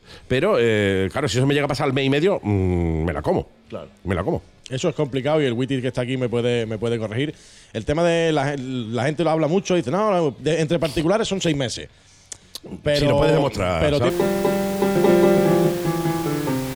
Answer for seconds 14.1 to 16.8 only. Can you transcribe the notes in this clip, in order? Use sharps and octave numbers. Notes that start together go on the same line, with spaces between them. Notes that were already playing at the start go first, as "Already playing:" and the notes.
Already playing: F3
G3
G3
G3
F3
G3
F3
G3
F3
E3
F3
F3
E3
E3
D3
C3